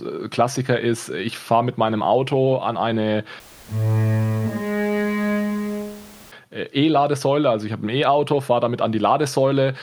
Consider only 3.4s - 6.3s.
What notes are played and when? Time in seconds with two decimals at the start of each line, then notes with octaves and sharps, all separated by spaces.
3.70 A2
4.52 G#3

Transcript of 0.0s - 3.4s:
Äh, Klassiker ist, ich fahre mit meinem Auto an eine